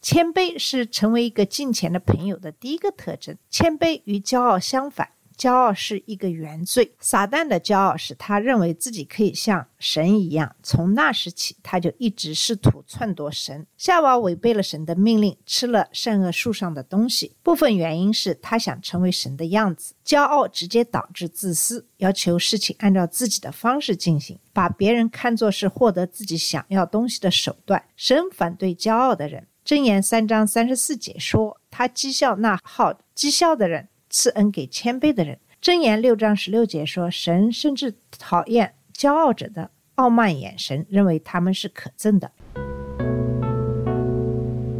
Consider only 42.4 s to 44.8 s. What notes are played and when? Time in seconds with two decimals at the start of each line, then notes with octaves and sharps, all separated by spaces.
42.56 C#2 B4
43.00 B2 A3 C#5
43.42 C#2 A4
43.86 B2 A3 F#4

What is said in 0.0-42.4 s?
谦卑是成为一个敬虔的朋友的第一个特征。谦卑与骄傲相反。骄傲是一个原罪。撒旦的骄傲使他认为自己可以像神一样。从那时起，他就一直试图篡夺神。夏娃违背了神的命令，吃了善恶树上的东西。部分原因是他想成为神的样子。骄傲直接导致自私，要求事情按照自己的方式进行，把别人看作是获得自己想要东西的手段。神反对骄傲的人。箴言三章三十四节说：“他讥笑那好讥笑的人。”赐恩给谦卑的人。箴言六章十六节说：“神甚至讨厌骄傲者的傲慢眼神，认为他们是可憎的。